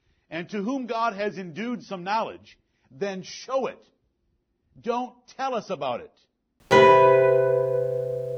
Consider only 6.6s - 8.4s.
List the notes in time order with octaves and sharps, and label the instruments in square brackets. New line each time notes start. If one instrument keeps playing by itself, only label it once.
[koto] C3 B4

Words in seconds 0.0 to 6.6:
and to whom God has endued some knowledge, then show it. Don't tell us about it.